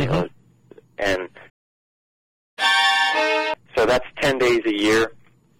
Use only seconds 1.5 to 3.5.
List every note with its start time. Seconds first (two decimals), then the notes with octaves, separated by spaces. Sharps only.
2.62 G5 A#5 C#6 G6 A6
3.14 D#4 A4